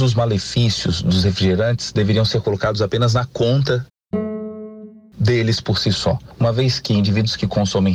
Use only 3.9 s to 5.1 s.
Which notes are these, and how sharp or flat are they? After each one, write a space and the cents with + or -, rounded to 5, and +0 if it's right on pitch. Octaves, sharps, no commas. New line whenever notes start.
A3 -35